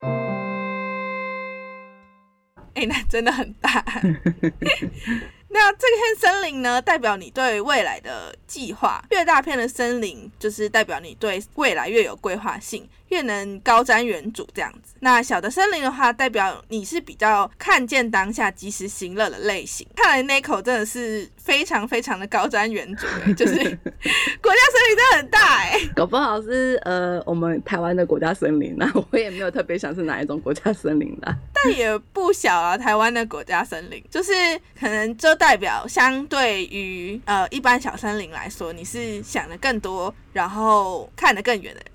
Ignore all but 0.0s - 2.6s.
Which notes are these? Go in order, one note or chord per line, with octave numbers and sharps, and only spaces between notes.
C3 A#3 C5
G3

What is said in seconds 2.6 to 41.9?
哎，那真的很大。那这片森林呢，代表你对未来的计划；越大片的森林，就是代表你对未来越有规划性。越能高瞻远瞩这样子，那小的森林的话，代表你是比较看见当下、及时行乐的类型。看来 Nico 真的是非常非常的高瞻远瞩， 就是 国家森林真的很大哎，搞不好是呃我们台湾的国家森林那，我也没有特别想是哪一种国家森林的， 但也不小啊。台湾的国家森林，就是可能就代表相对于呃一般小森林来说，你是想的更多，然后看得更远的。